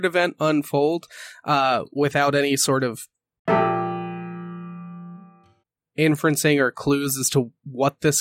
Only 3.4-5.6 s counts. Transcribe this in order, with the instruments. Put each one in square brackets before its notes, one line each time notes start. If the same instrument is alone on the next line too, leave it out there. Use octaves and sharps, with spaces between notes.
[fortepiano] A#2 G4 [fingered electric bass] F3 G#3 [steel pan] A4 E5